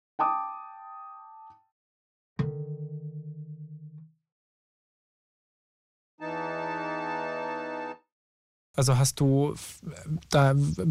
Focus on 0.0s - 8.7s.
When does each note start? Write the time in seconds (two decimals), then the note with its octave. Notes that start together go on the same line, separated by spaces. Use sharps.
0.19 G5 A5 D6 D#6
2.39 D3 D#3
6.21 E2 E3 D#4 A5